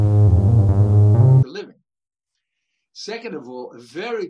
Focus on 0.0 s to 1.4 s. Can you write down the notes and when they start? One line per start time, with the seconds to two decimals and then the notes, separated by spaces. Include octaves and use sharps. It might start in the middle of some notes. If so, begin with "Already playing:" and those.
Already playing: G#2
0.27 F2
0.37 G2
0.48 A#2
0.58 G2
0.69 G2
0.79 G#2
1.14 A#2
1.20 C3